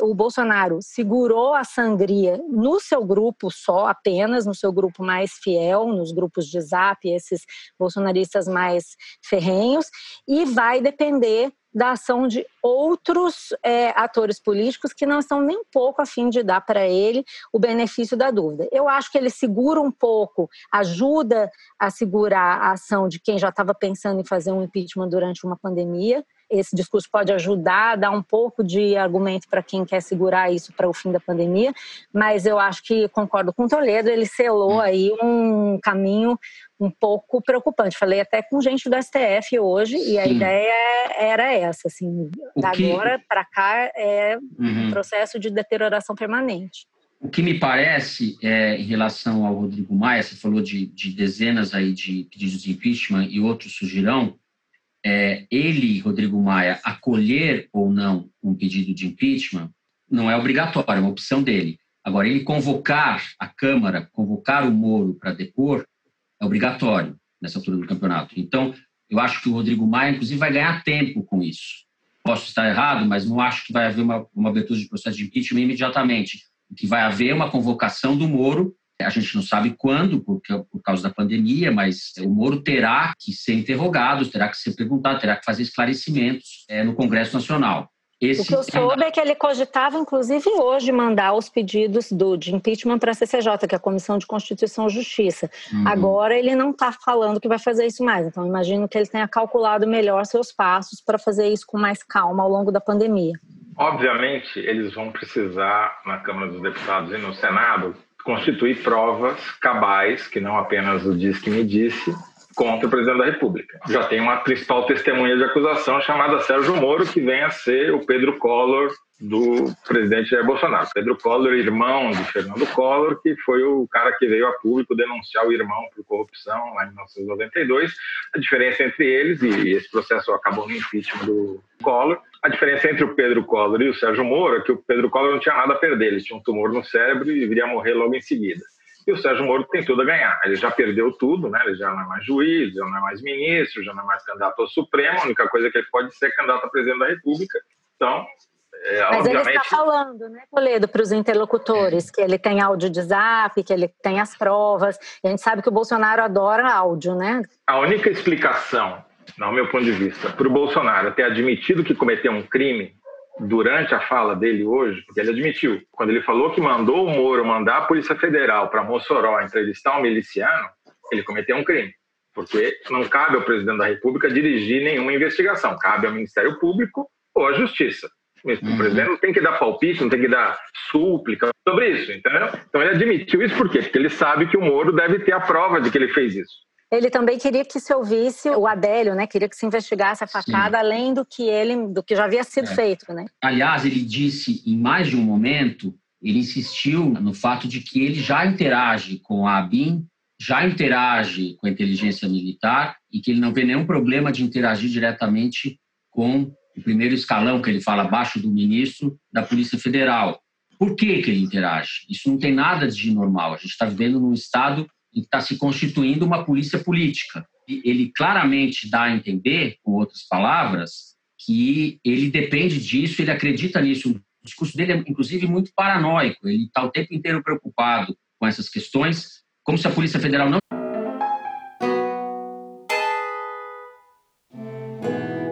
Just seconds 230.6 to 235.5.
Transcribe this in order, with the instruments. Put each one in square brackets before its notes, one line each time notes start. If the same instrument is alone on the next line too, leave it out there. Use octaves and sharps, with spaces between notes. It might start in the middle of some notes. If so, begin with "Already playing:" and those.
[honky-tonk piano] B1
A3
C4
G#5
G5
[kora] F#3 B3 F#4
[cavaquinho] G#4 B4 D#5 A5
[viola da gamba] C3 A3
[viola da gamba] G#2 B2 [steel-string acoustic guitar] E3 B3